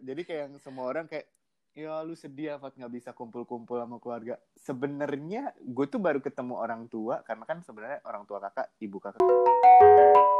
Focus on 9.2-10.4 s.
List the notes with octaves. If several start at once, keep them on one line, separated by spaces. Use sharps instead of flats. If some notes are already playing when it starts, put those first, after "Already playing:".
Already playing: F#4 F5 B5
B4
A#5
F#5
G#4
D5
B5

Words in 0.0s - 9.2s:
Jadi kayak yang semua orang kayak ya lu sedih Fat nggak bisa kumpul-kumpul sama keluarga. Sebenarnya gue tuh baru ketemu orang tua karena kan sebenarnya orang tua kakak ibu kakak